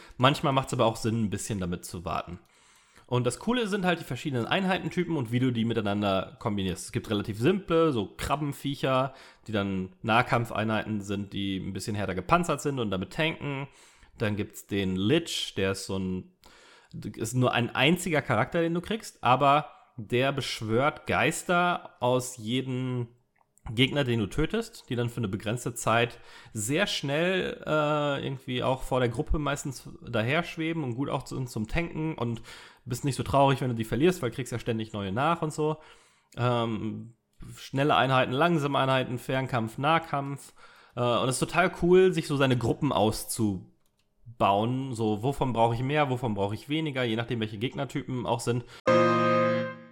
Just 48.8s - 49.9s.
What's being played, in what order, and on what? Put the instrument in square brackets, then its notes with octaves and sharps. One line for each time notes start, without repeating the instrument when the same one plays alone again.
[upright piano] A#2 E3 [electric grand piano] C5 [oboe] D#5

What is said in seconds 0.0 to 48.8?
Manchmal macht es aber auch Sinn, ein bisschen damit zu warten. Und das Coole sind halt die verschiedenen Einheitentypen und wie du die miteinander kombinierst. Es gibt relativ simple, so Krabbenviecher, die dann Nahkampfeinheiten sind, die ein bisschen härter gepanzert sind und damit tanken. Dann gibt's den Lich, der ist so ein, ist nur ein einziger Charakter, den du kriegst, aber der beschwört Geister aus jedem Gegner, den du tötest, die dann für eine begrenzte Zeit sehr schnell äh, irgendwie auch vor der Gruppe meistens daher schweben und gut auch sind zum Tanken und bist nicht so traurig, wenn du die verlierst, weil kriegst ja ständig neue nach und so. Ähm, schnelle Einheiten, langsame Einheiten, Fernkampf, Nahkampf. Äh, und es ist total cool, sich so seine Gruppen auszubauen. So, wovon brauche ich mehr, wovon brauche ich weniger, je nachdem, welche Gegnertypen auch sind,